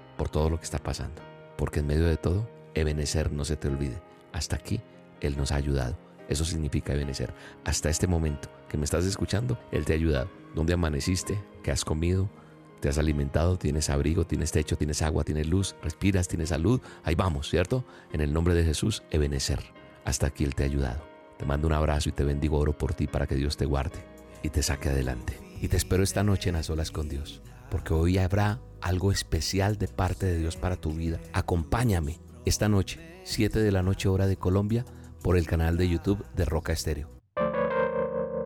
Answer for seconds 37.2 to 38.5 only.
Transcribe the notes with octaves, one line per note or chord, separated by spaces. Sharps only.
D2 D3 F3 A3 C5 D5
B4 C#5
A#4 C5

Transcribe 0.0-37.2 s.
por todo lo que está pasando. Porque en medio de todo, Ebenecer no se te olvide. Hasta aquí Él nos ha ayudado. Eso significa Ebenecer. Hasta este momento que me estás escuchando, Él te ha ayudado. ¿Dónde amaneciste? ¿Qué has comido? ¿Te has alimentado? ¿Tienes abrigo? ¿Tienes techo? ¿Tienes agua? ¿Tienes luz? ¿Respiras? ¿Tienes salud? Ahí vamos, ¿cierto? En el nombre de Jesús, Ebenecer. Hasta aquí Él te ha ayudado. Te mando un abrazo y te bendigo, oro por ti para que Dios te guarde y te saque adelante. Y te espero esta noche en las olas con Dios, porque hoy habrá algo especial de parte de Dios para tu vida. Acompáñame esta noche, 7 de la noche hora de Colombia, por el canal de YouTube de Roca Estéreo.